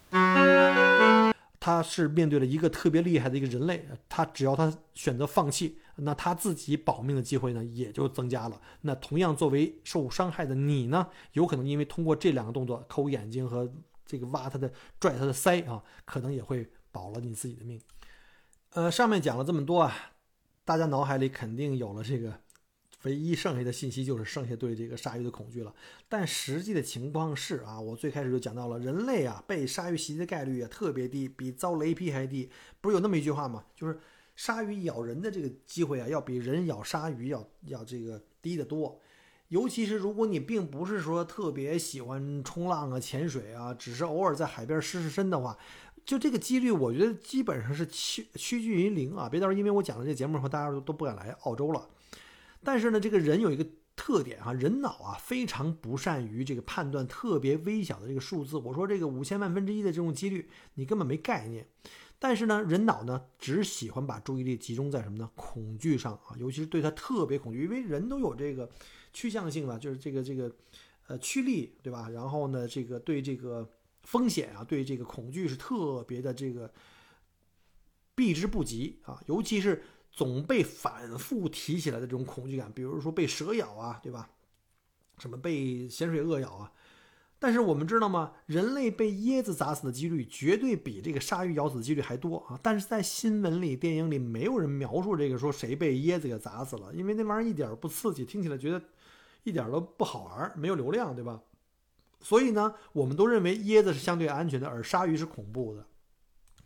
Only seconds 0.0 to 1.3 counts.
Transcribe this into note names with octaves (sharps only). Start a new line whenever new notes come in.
F#3
C#4
F#3
B4
A3